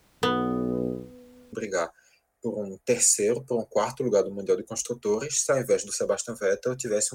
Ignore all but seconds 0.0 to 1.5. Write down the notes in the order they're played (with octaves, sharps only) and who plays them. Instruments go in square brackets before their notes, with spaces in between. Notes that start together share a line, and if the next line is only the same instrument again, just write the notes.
[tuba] B1 [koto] B3